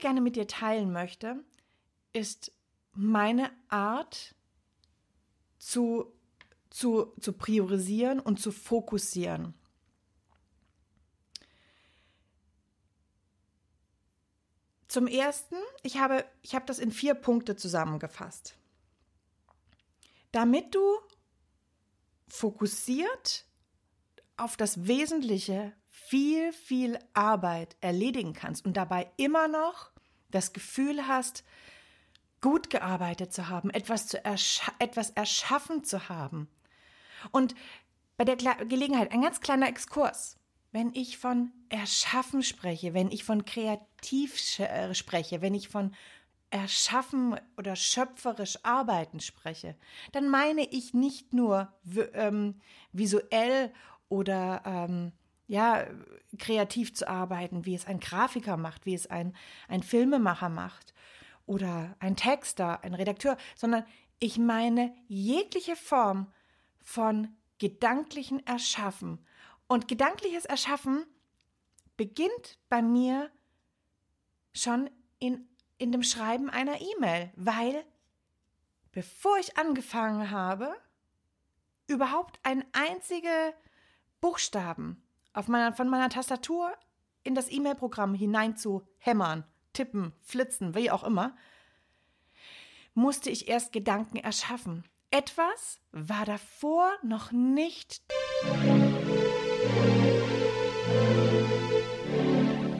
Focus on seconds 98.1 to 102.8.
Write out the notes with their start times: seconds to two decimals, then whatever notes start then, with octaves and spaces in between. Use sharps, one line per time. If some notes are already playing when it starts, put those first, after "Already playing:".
Already playing: C5 D5
98.40 C#3 E3 G#3 C#4
99.00 A4 B4
99.60 A#2 G3 A#3 C#4 A#4 C5
100.20 A4 B4
100.50 A4 B4
100.81 A#2 F3 A3 C4
102.01 D3 F#3 A3 C4